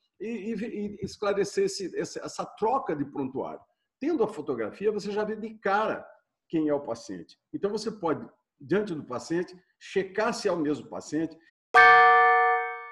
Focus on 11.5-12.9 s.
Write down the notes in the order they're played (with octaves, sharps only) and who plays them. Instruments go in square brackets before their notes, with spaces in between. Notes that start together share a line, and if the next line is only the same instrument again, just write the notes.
[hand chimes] A#4 F#5 D6 G6 A6 C#7